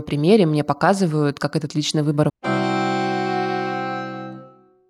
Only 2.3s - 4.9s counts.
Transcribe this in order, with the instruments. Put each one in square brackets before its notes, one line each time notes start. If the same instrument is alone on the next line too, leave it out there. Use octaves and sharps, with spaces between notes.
[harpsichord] C2 [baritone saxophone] C4 [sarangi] F#4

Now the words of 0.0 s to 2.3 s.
примере мне показывают, как этот личный выбор